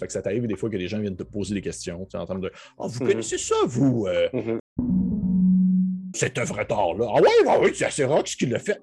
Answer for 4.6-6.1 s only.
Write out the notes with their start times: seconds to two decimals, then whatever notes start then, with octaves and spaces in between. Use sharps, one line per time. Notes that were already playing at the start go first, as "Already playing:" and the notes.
4.79 B3
4.90 F#3
5.01 A#3
5.12 G#3
5.23 F#3